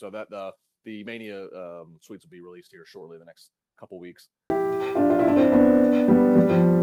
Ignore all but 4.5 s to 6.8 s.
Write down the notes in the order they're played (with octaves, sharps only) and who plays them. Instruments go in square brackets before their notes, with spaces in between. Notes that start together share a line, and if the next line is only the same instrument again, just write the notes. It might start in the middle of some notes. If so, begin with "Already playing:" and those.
Already playing: [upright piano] E4 G4
D4 F4
F4
E4
D4
C4 E4
B3 D4
G3 B3
G3
F3